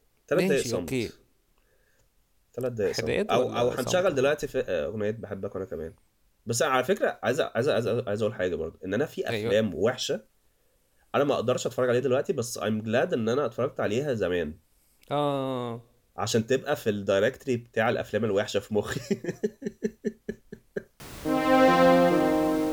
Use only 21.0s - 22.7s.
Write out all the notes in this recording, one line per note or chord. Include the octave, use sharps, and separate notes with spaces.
D#3 C4
F3
D#3